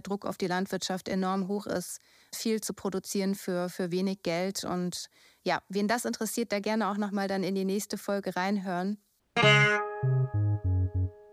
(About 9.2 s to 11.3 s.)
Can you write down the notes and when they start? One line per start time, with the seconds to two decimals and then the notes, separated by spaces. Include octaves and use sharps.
9.36 A#3
9.42 C#3 G#3
10.03 C3
10.34 G#2
10.64 F#2
10.94 F#2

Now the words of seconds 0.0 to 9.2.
Druck auf die Landwirtschaft enorm hoch ist, viel zu produzieren für, für wenig Geld. Und ja, wen das interessiert, da gerne auch nochmal dann in die nächste Folge reinhören.